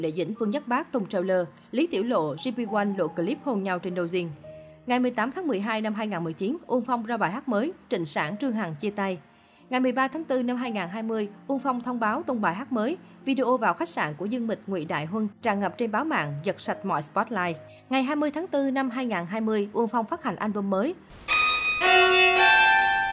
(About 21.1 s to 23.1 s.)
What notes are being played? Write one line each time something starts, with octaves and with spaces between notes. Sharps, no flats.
D#6
F#4 F5
G5 A5